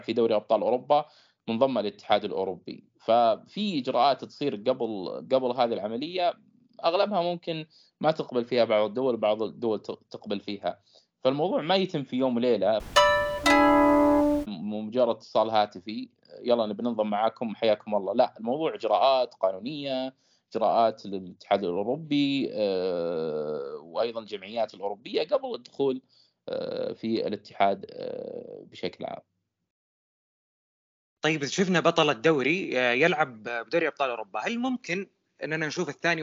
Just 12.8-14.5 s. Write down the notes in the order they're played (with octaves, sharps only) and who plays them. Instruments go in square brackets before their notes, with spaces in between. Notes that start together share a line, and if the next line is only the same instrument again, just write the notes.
[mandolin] D5 B5 E6
[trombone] D4 [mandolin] E4 G#4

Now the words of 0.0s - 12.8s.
في دوري أبطال أوروبا منضمة للاتحاد الأوروبي. ففي إجراءات تصير قبل قبل هذه العملية أغلبها ممكن ما تقبل فيها بعض الدول بعض الدول تقبل فيها. فالموضوع ما يتم في يوم وليلة